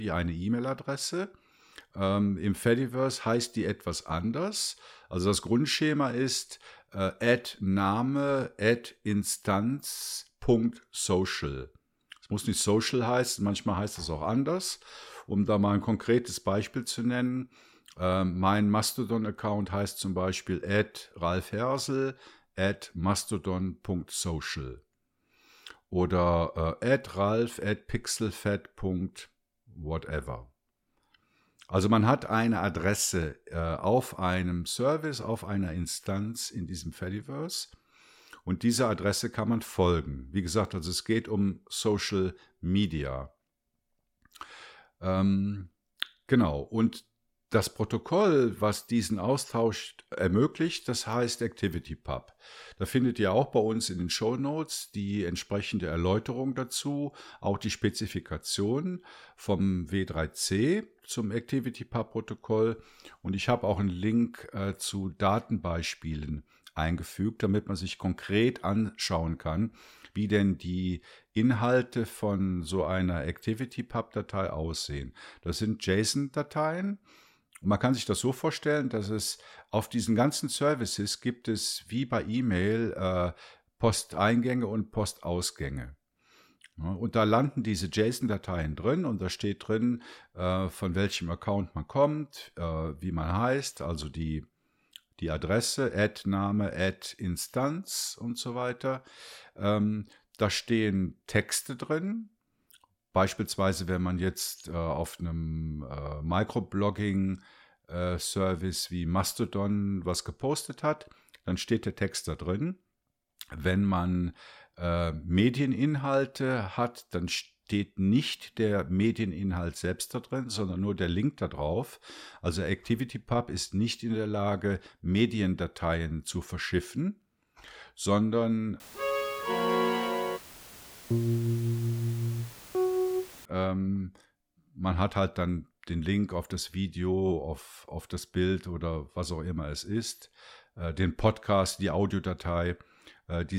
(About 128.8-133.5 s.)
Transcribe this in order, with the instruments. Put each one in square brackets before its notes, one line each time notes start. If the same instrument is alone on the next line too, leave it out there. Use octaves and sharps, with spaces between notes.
[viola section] G#4 C#5
F3 A#3 F#4 A#4 C#5 B5
[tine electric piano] A#2
F#4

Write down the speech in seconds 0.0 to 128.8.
wie eine E-Mail-Adresse. Ähm, Im Fediverse heißt die etwas anders. Also das Grundschema ist äh, add Name, add Instanz, Social. Es muss nicht Social heißen, manchmal heißt es auch anders. Um da mal ein konkretes Beispiel zu nennen, äh, mein Mastodon-Account heißt zum Beispiel at Ralf Hersel at mastodon.social oder äh, Ralf at pixelfed. Also man hat eine Adresse äh, auf einem Service, auf einer Instanz in diesem Fediverse und dieser Adresse kann man folgen. Wie gesagt, also es geht um Social Media. Ähm, genau. Und das Protokoll, was diesen Austausch ermöglicht, das heißt ActivityPub. Da findet ihr auch bei uns in den Show Notes die entsprechende Erläuterung dazu, auch die Spezifikation vom W3C zum ActivityPub-Protokoll. Und ich habe auch einen Link äh, zu Datenbeispielen eingefügt, damit man sich konkret anschauen kann, wie denn die Inhalte von so einer ActivityPub-Datei aussehen. Das sind JSON-Dateien. Man kann sich das so vorstellen, dass es auf diesen ganzen Services gibt es wie bei E-Mail äh, Posteingänge und Postausgänge. Und da landen diese JSON-Dateien drin und da steht drin, äh, von welchem Account man kommt, äh, wie man heißt, also die die Adresse, Ad-Name, Ad-Instanz und so weiter. Ähm, da stehen Texte drin. Beispielsweise, wenn man jetzt äh, auf einem äh, Microblogging-Service äh, wie Mastodon was gepostet hat, dann steht der Text da drin. Wenn man äh, Medieninhalte hat, dann steht nicht der Medieninhalt selbst da drin, sondern nur der Link da drauf. Also ActivityPub ist nicht in der Lage, Mediendateien zu verschiffen, sondern